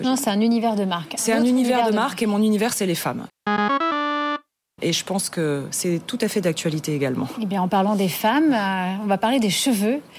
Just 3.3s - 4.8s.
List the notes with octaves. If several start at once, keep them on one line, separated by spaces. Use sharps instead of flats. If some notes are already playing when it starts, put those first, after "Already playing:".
G#3
G#3
C#4
E4
D4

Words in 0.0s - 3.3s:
Non, c'est un univers de marque. C'est un, univers, de, marque, et mon univers, c'est les femmes.